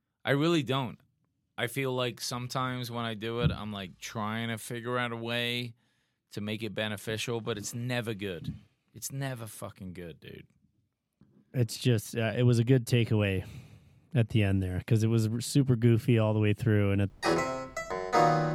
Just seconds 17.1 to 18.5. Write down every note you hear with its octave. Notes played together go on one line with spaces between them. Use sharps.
E2 E3 F#3 G4 G#5 A#5
C3 E5
E5
F#2
A#2 D#3 F#3 A#3 B3